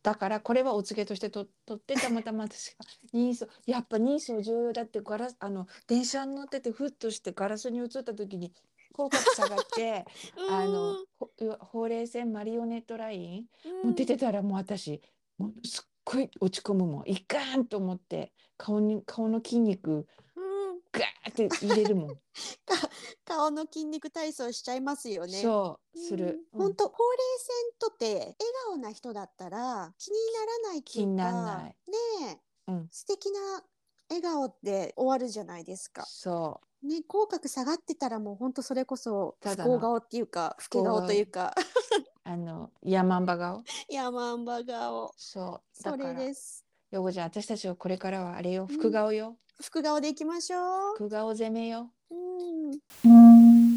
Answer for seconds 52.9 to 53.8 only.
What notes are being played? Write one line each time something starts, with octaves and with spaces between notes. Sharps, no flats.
A#3